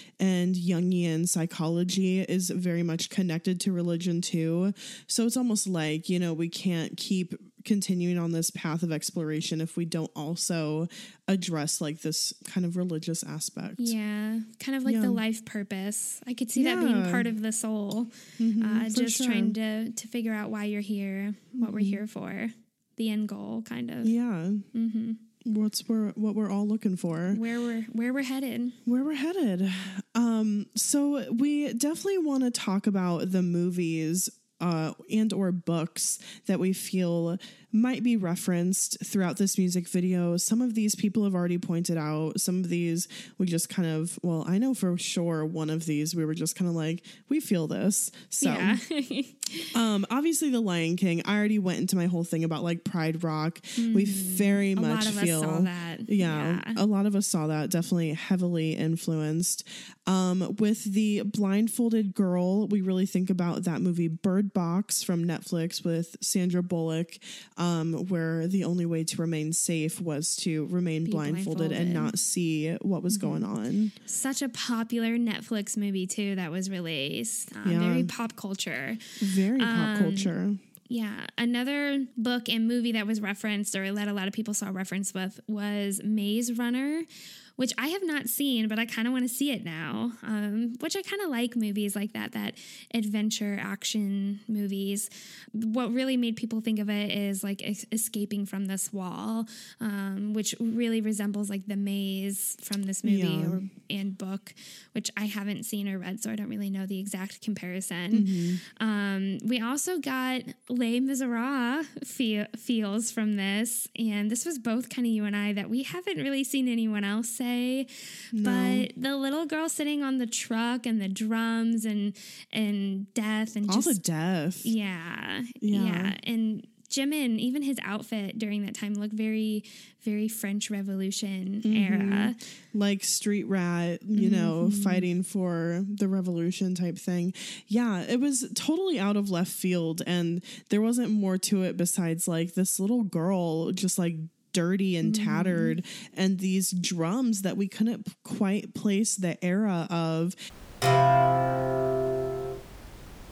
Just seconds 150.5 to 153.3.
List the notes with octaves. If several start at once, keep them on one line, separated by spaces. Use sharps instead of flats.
C3 F3 E4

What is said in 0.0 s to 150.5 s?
and Jungian psychology is very much connected to religion too. So it's almost like, you know, we can't keep continuing on this path of exploration if we don't also address like this kind of religious aspect. Yeah, kind of like Yeah. the life purpose. I could see that being Mm-hmm. part of the soul. uh, just sure. trying to to figure out why you're here, what we're here for, the end goal, kind of Yeah. What's we're what we're all looking for. where we're where we're headed. where we're headed. Um, so we definitely want to talk about the movies uh, and or books that we feel might be referenced throughout this music video. Some of these people have already pointed out. Some of these we just kind of well, I know for sure one of these we were just kind of like we feel this. So Yeah, um, obviously the Lion King. I already went into my whole thing about like Pride Rock. We very Mm. a much lot of us feel saw that. yeah, Yeah. a lot of us saw that. Definitely heavily influenced. Um, with the blindfolded girl, we really think about that movie Bird Box from Netflix with Sandra Bullock, um, where the only way to remain safe was to remain blindfolded, and not see what was going on. such a popular Netflix movie too that was released. Uh, Yeah. Very pop culture. Very pop Um, culture. Yeah. Another book and movie that was referenced or that a lot of people saw reference with was Maze Runner, which I have not seen, but I kind of want to see it now. Um, which I kind of like movies like that, that adventure action movies. What really made people think of it is like es- escaping from this wall, um, which really resembles like the maze from this movie Yeah. or and book, which I haven't seen or read, so I don't really know the exact comparison. Um, we also got Les Miserables feel, feels from this, and this was both kind of you and I that we haven't really seen anyone else say. But the little girl sitting on the truck and the drums and and death and All just the death. yeah, Yeah. yeah, and Jimin, even his outfit during that time looked very, very French Revolution era. like street rat, you know, Mm-hmm. fighting for the revolution type thing. Yeah, it was totally out of left field and there wasn't more to it besides like this little girl just like dirty and Mm-hmm. tattered and these drums that we couldn't quite place the era of.